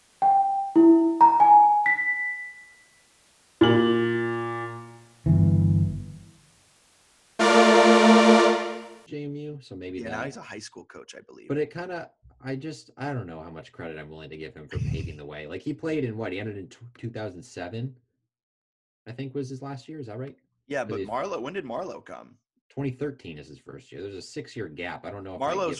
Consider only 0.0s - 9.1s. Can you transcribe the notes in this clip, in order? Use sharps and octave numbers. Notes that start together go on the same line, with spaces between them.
G5
E4
A#5
G#5
B6
A#2 F#7
G1 E3
A3 F4 A#4 D5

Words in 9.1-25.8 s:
JMU. So maybe yeah, that. now he's a high school coach, I believe. But it kind of, I just, I don't know how much credit I'm willing to give him for paving the way. Like he played in what? He ended in t- 2007, I think was his last year. Is that right? yeah, but Marlowe, when did Marlowe come? 2013 is his first year. There's a six year gap. I don't know if I Marlowe's